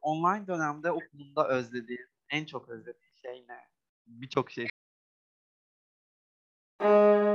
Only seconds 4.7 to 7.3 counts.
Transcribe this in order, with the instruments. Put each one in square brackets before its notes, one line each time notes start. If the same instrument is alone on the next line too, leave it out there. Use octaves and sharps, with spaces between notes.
[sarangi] G#3